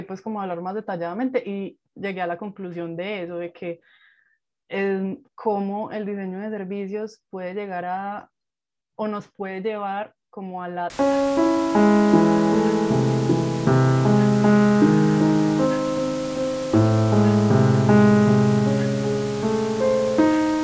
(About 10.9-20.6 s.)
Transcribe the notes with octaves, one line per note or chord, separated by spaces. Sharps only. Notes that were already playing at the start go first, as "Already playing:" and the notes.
C#4
E4
G#3
E3
A3
C3
E3
C3
G#3
G#3
D#3
D#4
C4
C4
C4
A2
G#3
C3
G#3
C3
C#4
G#4
A3
C5
D#4